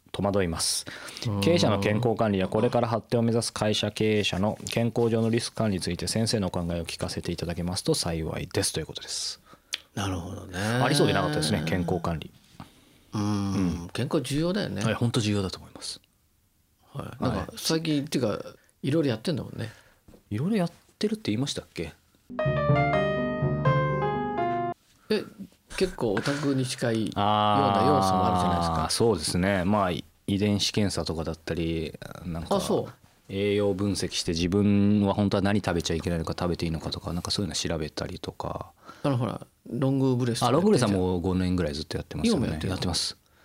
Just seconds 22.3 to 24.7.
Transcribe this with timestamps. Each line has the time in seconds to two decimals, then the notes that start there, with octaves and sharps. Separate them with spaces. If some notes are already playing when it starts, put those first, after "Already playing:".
Already playing: G3 B3
22.39 D#5
22.45 D2
22.57 D5
22.69 D3
22.76 F5
22.93 G3 D#5
23.17 B3
23.42 D2
23.65 D3 C5
23.89 G3
24.02 G#4
24.14 B3
24.37 B2 F4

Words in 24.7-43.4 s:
え、結構オタクに近いような要素もあるじゃないですか。そうですねまあ遺伝子検査とかだったりなんか栄養分析して自分は本当は何食べちゃいけないのか食べていいのかとかなんかそういうの調べたりとか。あのほらロングブレスあロングレーさんやってんじも5年ぐらいずっとやってますよね。やってるの？やってます。